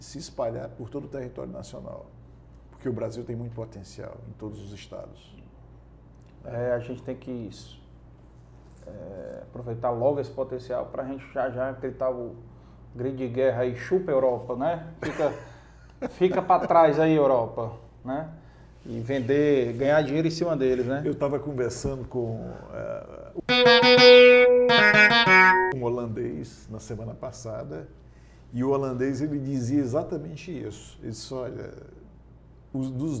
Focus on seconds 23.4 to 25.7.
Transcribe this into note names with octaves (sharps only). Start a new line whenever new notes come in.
B3
A#3
B3
B3
A#3
G#3
G#3
A#3
F#3